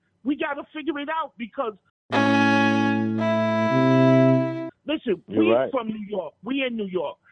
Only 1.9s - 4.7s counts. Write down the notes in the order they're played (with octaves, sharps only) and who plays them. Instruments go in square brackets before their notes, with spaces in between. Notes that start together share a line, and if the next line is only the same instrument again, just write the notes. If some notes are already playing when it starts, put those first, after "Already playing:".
[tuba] A2 [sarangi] C#4
[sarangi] E4
[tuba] C3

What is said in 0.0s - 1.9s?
we got to figure it out because